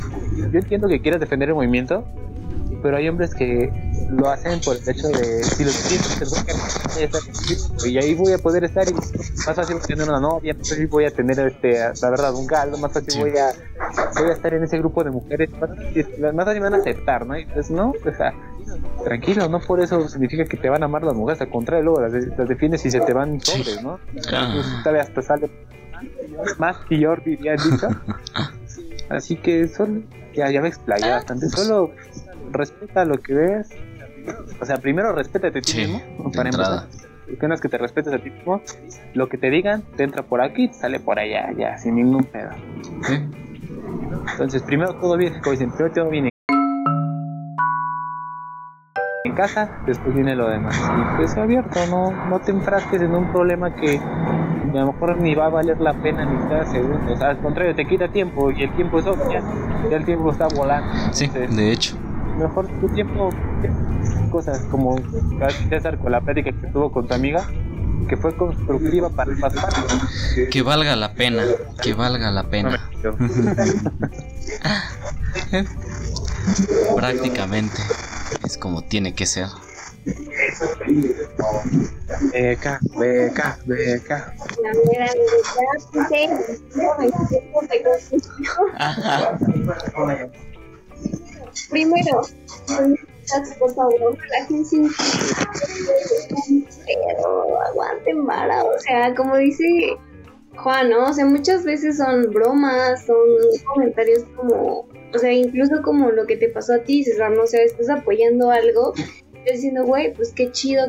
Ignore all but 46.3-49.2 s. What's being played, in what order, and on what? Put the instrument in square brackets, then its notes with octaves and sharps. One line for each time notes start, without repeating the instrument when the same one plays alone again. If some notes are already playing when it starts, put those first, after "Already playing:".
[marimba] C#4 E6 [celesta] F5
[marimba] D#3
[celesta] B5 C#6 F#6
[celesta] B4 D5 G6 [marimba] G5